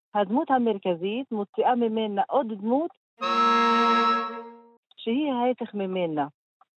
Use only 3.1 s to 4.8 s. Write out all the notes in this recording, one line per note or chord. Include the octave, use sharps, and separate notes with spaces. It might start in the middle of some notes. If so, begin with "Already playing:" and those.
A#3 C#5 E6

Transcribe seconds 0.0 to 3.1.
הדמות המרכזית מוציאה ממנה עוד דמות